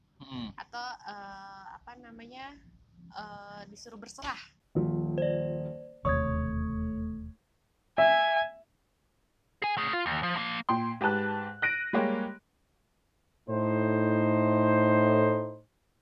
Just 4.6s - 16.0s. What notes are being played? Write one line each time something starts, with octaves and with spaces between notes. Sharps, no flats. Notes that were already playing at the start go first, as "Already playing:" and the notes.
D#1 F3
C5 D5
E1 D#2 C3 A3 C#5 C#6 D#6 G#6
E5 G#5
G#4 G#5
A3 G#4
F4
D#2
F3
F3 A#3
A#2 G5 C6
G#2 G4 B4 A5 F#6
F#6 A#6 D7 D#7
G3 G#3 A#3 G4 C#5
A2 D#4 C5